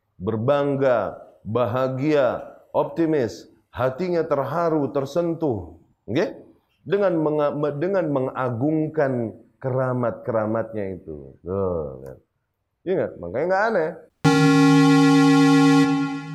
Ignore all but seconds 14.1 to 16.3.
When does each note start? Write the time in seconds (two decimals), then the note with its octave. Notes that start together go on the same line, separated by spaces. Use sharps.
14.25 D#3 C#4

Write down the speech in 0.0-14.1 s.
berbangga, bahagia, optimis, hatinya terharu, tersentuh okay? dengan meng dengan mengagungkan keramat-keramatnya itu. Oh, Ingat, makanya nggak aneh